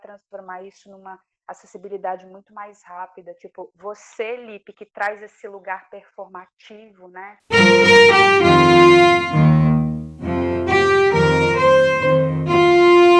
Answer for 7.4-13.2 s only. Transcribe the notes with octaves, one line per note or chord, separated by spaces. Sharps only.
G2 F3 A#4
A#4
G4
F2 D#3 F4
D#2 D#3
F2 C3 F3
G4
F2 D#3 A#4
C5
F2 D#3
F4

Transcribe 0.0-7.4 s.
transformar isso numa acessibilidade muito mais rápida. Tipo, você, Lipe, que traz esse lugar performativo, né?